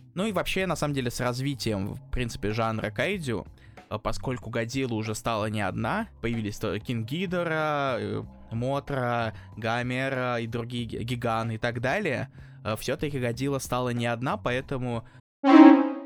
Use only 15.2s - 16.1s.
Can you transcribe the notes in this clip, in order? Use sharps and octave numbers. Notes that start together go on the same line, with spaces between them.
C4 C#4 D#4 E4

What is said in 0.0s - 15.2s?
Ну и вообще, на самом деле, с развитием, в принципе, жанра кайдзю, поскольку Годзилла уже стала не одна, появились Кинг Гидора, э, Мотра, Гамера и другие гиганы и так далее, Э, все-таки Годзилла стала не одна, поэтому